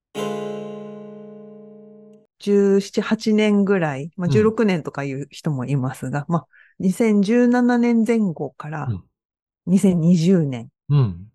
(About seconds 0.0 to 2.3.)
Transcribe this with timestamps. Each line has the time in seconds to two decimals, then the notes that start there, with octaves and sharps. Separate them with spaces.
0.15 D3 G#3 F4 A4 B4 C5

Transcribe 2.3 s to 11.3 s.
17、8年ぐらい、まあ、うん16年とかいう人もいますが、まあ、2017年前後からうん 2020年、うん。